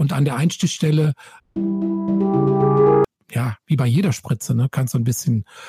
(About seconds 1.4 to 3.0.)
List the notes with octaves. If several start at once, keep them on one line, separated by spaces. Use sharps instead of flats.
G3 E4
G3 E4
G3 E4
G4
C#3 E4
G4
C#3 G#4
G#4
E4 A#4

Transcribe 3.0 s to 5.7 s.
ja, wie bei jeder Spritze, ne, kann so ein bisschen